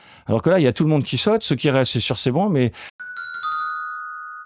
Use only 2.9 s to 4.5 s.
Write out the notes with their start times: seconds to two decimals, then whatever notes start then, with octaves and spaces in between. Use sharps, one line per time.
3.00 F#6
3.17 F6
3.34 F6
3.43 D#6
3.52 F6
3.60 F#6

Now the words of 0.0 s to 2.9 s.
Alors que là, il y a tout le monde qui saute, ceux qui restent, c'est sûr, c'est bon, mais